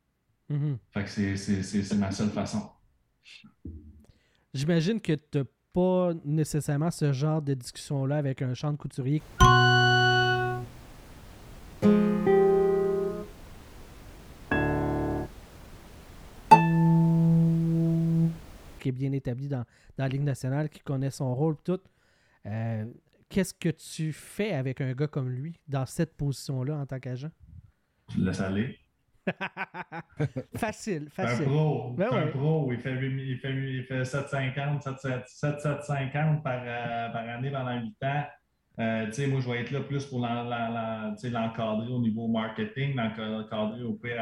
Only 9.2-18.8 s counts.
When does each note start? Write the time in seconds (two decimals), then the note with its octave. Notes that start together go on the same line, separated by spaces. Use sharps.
9.41 B2 F#4 C6 C#6 F#6
11.82 F3 G#3
12.27 G4
14.51 D1 D3 E4 G#6 E7
16.51 E3 A5